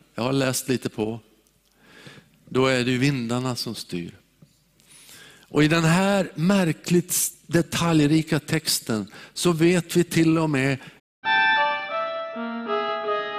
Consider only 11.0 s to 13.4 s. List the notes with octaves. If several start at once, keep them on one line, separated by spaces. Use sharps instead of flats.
G5 A5
D5
E5
A#3
G#4 E5
G#4 D#5